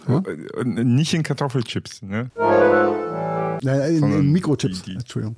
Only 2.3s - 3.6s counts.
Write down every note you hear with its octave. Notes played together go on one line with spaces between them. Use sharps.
G#2 F3 A3 A#4
C#5
B4
A4
A2 E3 G3
G4